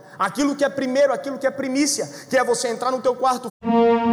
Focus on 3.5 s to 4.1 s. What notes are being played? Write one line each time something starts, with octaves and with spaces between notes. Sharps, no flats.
A#3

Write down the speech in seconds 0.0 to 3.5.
Aquilo que é primeiro, aquilo que é primícia, que é você entrar no teu quarto,